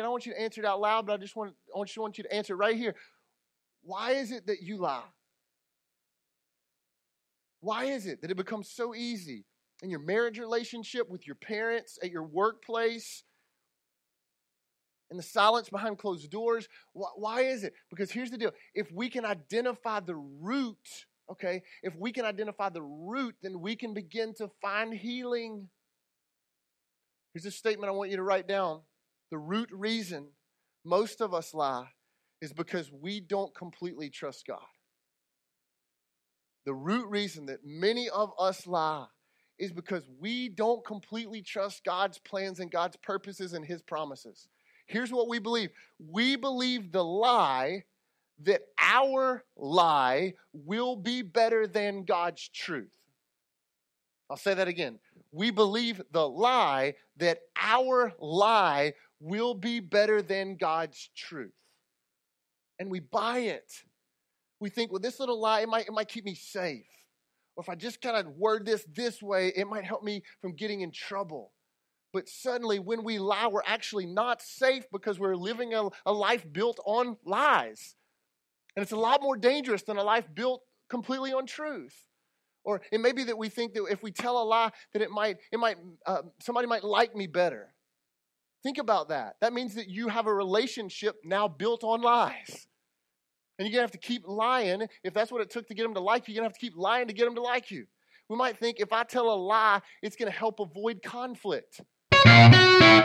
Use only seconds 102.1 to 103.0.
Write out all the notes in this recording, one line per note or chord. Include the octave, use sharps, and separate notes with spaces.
C#5
A#2 F5
F#4
E4 C#5